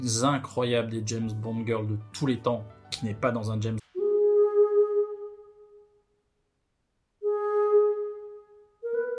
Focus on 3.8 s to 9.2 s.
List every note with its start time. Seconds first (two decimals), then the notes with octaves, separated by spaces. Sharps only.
3.95 F#4
4.00 G#4
7.23 G#4
8.83 A#4
8.94 B4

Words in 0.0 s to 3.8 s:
incroyable des James Bond girls de tous les temps, qui n'est pas dans un James